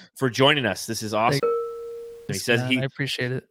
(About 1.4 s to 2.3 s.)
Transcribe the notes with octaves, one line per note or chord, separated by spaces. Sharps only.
A#4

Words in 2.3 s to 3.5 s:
Thanks, he says man. he I appreciate it.